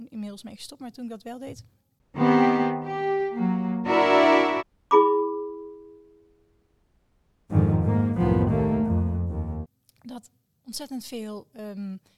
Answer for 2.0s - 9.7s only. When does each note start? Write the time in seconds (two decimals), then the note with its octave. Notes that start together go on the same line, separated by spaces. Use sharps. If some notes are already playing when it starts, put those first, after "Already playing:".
2.17 D#3 B3 C4 G4
2.84 G4
3.32 F#3 A#3
3.86 D4 E4 F#4 A#4 D5 E5
4.91 E4 G#4 B5 D6
7.49 F2 G#2 D3 D#3 F3
7.82 G#2 A#3
8.17 C2 F#2 A2 D#3 F3 B3
8.47 D#2 A3 A#3
8.86 F2
9.28 D#2